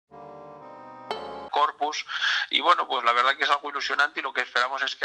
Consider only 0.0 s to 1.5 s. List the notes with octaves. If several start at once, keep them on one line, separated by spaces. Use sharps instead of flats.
D#2 D3 G3 A#3
B2 G3 C4 D#4
D2 D3 F3 G#3 C#4 A4